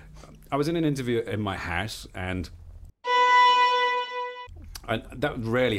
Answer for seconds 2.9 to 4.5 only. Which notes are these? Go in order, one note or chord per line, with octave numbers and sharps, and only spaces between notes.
B4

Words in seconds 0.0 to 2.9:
I was in an interview in my house and